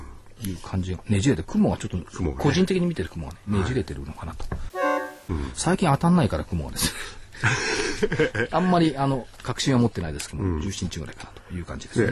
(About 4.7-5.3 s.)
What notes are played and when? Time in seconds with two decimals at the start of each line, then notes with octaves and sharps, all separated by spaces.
4.74 F#4
4.77 C#5
4.80 C5
4.83 D4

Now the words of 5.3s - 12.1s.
最近当たんないから雲がですね。あんまり、あの、確信は持ってないですけども、17日ぐらいかなという感じですね。